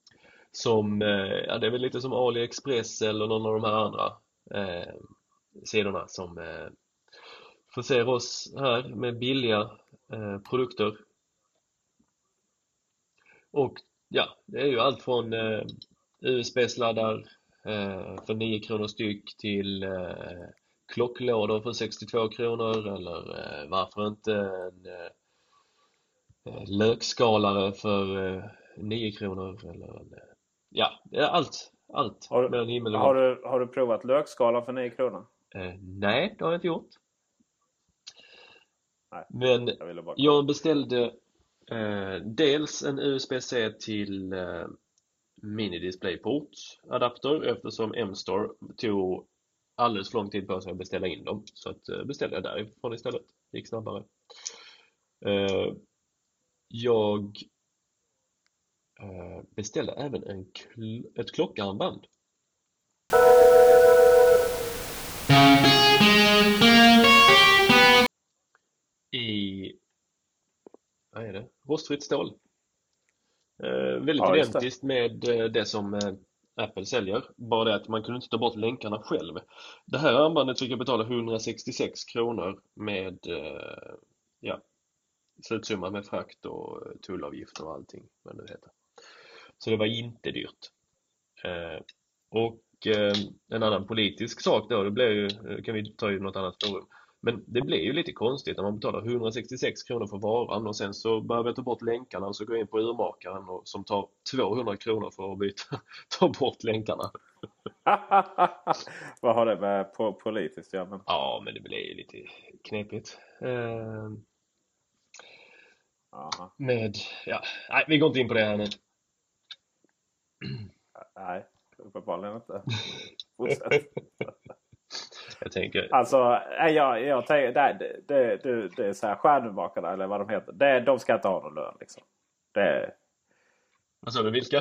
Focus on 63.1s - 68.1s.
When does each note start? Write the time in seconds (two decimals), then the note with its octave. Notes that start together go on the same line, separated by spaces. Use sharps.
63.13 A#4 B4 E5 F#5
65.30 C#3
65.65 G#4
66.01 G#3
66.62 A#3
67.04 C#5
67.28 G4
67.70 B3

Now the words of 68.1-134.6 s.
i vad är det? rostfritt stål. Eh, väldigt Ja, just det. identiskt med eh, det som eh, Apple säljer. Bara det att man kunde inte ta bort länkarna själv. Det här armbandet fick jag betala 166 kronor med eh, ja, slutsumma med frakt och eh, tullavgifter och allting vad det heter. Så det var inte dyrt. Eh, och eh, en annan politisk sak då, det blev ju, eh, kan vi ta i något annat forum. Men det blir ju lite konstigt när man betalar 166 kronor för varan och sen så behöver jag ta bort länkarna och så går jag in på urmakaren och, som tar 200 kronor för att byta, ta bort länkarna. Vad har det med på, politiskt att göra? Ja, men det blir ju lite knepigt. Eh, med, ja, nej, vi går inte in på det här nu. Nej, uppenbarligen inte. Fortsätt. jag tänker... Alltså, jag, jag tänker, det, det, det, det är så här stjärnmakarna eller vad de heter. Det, de ska inte ha någon lön liksom. Det, vad sa du, vilka?